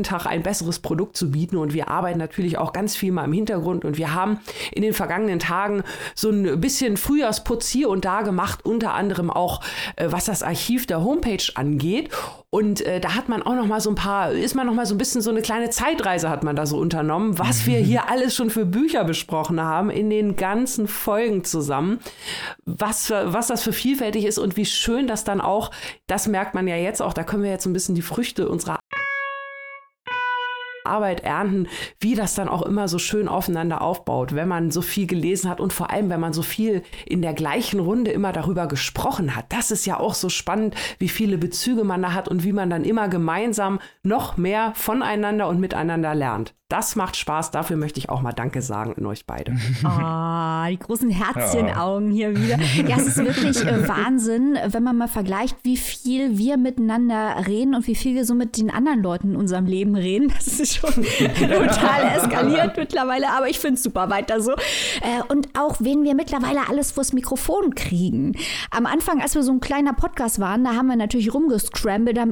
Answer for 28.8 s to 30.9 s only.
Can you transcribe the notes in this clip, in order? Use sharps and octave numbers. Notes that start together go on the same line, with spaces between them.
C#5
B4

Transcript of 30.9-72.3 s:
Arbeit ernten, wie das dann auch immer so schön aufeinander aufbaut, wenn man so viel gelesen hat und vor allem, wenn man so viel in der gleichen Runde immer darüber gesprochen hat. Das ist ja auch so spannend, wie viele Bezüge man da hat und wie man dann immer gemeinsam noch mehr voneinander und miteinander lernt. Das macht Spaß. Dafür möchte ich auch mal Danke sagen an euch beide. Ah, oh, die großen Herzchenaugen hier wieder. Ja, es ist wirklich äh, Wahnsinn, wenn man mal vergleicht, wie viel wir miteinander reden und wie viel wir so mit den anderen Leuten in unserem Leben reden. Das ist schon total eskaliert mittlerweile, aber ich finde es super weiter so. Äh, und auch, wen wir mittlerweile alles vors Mikrofon kriegen. Am Anfang, als wir so ein kleiner Podcast waren, da haben wir natürlich rumgescrambled, haben